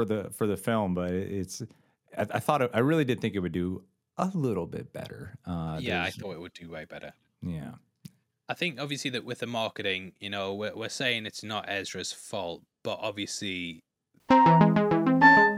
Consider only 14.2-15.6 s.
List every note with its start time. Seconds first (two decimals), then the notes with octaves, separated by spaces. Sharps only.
14.30 C4 A#5
14.46 E3
14.61 G#3
14.76 G#3
14.91 E3
15.06 C4
15.21 C#4 A5
15.37 G#3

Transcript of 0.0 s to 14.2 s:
the for the film but it's I, I thought it, I really did think it would do a little bit better uh yeah, I thought it would do way better. yeah I think obviously that with the marketing, you know, we're, we're saying it's not Ezra's fault, but obviously